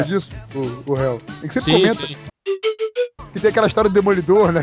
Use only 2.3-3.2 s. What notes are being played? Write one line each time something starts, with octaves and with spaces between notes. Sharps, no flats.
G4
A4
A4
B4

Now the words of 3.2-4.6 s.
que tem aquela história do Demolidor, né?